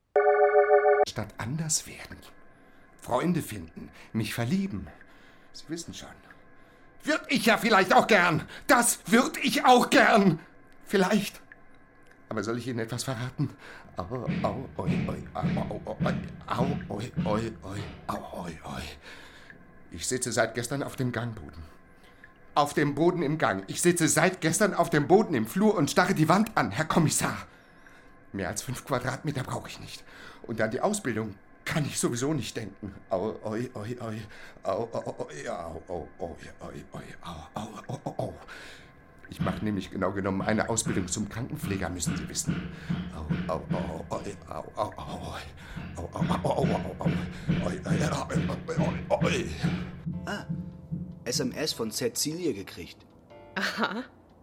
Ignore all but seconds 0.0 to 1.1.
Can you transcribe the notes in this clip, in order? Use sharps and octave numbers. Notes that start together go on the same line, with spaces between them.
G#4 D5 F#5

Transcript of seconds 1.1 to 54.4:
Stadt anders werden. Freunde finden, mich verlieben. Sie wissen schon. Würd ich ja vielleicht auch gern. Das würd ich auch gern. Vielleicht. Aber soll ich Ihnen etwas verraten? Au, au, oi, oi, au, au, oi, au, oi, oi, au, oi, oi. Ich sitze seit gestern auf dem Gangboden. Auf dem Boden im Gang. Ich sitze seit gestern auf dem Boden im Flur und starre die Wand an, Herr Kommissar. Mehr als fünf Quadratmeter brauche ich nicht. Und an die Ausbildung kann ich sowieso nicht denken. Au, oi, oi, oi. Au, au, oi, au, au, oi, oi, au, au, au, au, au. Ich mache nämlich genau genommen eine Ausbildung zum Krankenpfleger, müssen Sie wissen. Au, au, au, oi, au, au, au, oi. Au, au, au, au, au, au, oi, oi, oi, oi, oi. Ah, SMS von Cecilie gekriegt. Aha,